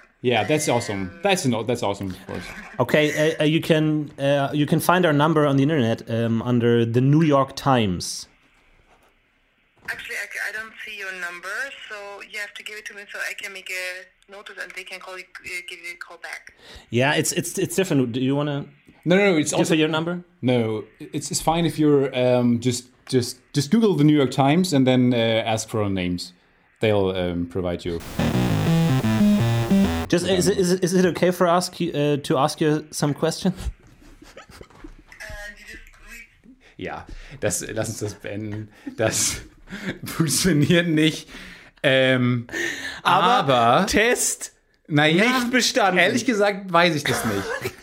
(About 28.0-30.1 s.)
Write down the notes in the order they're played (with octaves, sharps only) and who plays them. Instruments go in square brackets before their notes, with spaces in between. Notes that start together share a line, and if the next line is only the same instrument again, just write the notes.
[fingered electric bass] D#1
B1
G#1
E3
C3
A2
G#3
A#2
G3
E2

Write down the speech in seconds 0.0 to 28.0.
Yeah, that's awesome. That's no, that's awesome, of course. Okay, uh, uh, you can uh, you can find our number on the internet um, under the New York Times. Actually, I don't see your number, so you have to give it to me so I can make a notice and they can call you, uh, give you a call back. Yeah, it's it's it's different. Do you want to No, no, no. It's also your number? no. It's, it's fine if you're um, just just just Google the New York Times and then uh, ask for our names. They'll um, provide you.